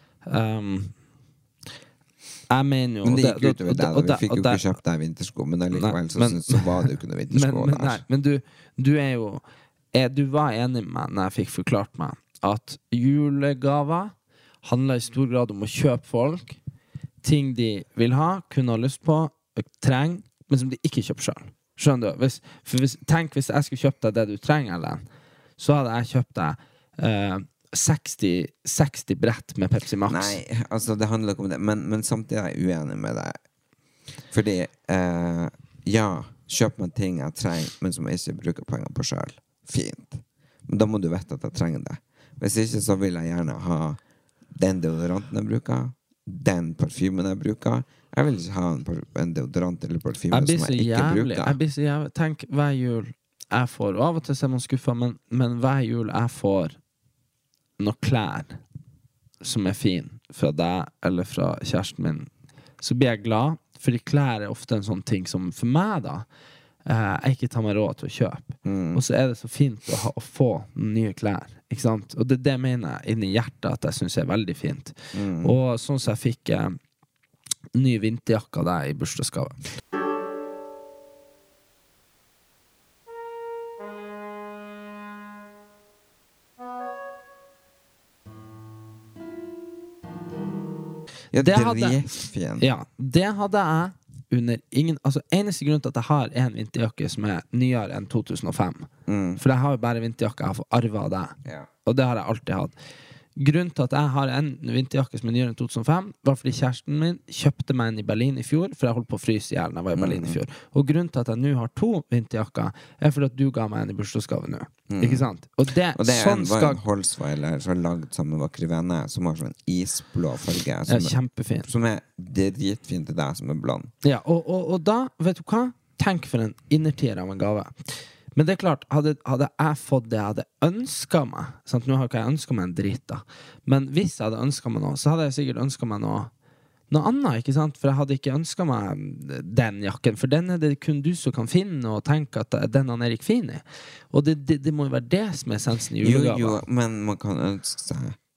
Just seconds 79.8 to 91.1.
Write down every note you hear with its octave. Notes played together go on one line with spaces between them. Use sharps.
D4 G4 A4 C#5
A#4
G#3
B3
C#5
A2
E4 F4
D#2 A2 D#3 F3 D4 F5
D#3 E3 F#3 G3 A3 E4